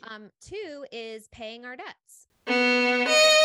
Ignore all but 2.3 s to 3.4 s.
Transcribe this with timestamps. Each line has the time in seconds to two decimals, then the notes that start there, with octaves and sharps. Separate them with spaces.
2.48 B3
3.08 D#5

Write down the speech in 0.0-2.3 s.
Um, two is paying our debts.